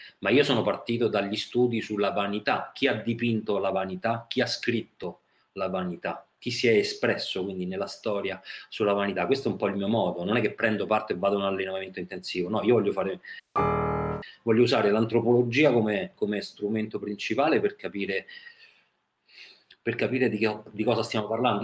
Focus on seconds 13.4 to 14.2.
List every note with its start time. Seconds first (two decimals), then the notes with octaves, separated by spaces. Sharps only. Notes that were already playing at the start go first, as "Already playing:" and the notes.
13.56 D#1 G#4 D6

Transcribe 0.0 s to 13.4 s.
Ma io sono partito dagli studi sulla vanità, chi ha dipinto la vanità, chi ha scritto la vanità, chi si è espresso quindi nella storia sulla vanità. Questo è un po' il mio modo, non è che prendo parte e vado a un allenamento intensivo, no, io voglio, fare,